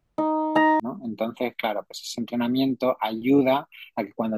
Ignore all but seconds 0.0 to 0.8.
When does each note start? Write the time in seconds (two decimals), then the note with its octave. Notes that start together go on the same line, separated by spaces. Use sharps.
0.18 D#4
0.55 D#4 A#5